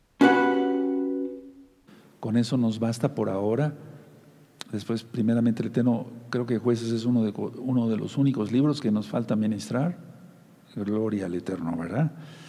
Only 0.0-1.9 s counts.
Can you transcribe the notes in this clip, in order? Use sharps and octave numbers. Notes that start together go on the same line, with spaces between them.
C#4 F#4 G4 B4 F#5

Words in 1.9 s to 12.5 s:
Con eso nos basta por ahora. Después, primeramente, el creo que jueces es uno de, uno de los únicos libros que nos falta ministrar. Gloria al Eterno, ¿verdad?